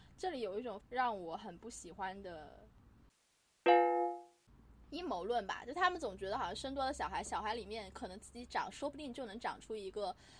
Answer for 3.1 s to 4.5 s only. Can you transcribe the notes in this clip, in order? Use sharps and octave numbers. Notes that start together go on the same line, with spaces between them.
F4 B4 F5 G#5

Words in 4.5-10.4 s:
阴谋论吧，就他们总觉得好像生多了小孩，小孩里面可能自己长，说不定就能长出一个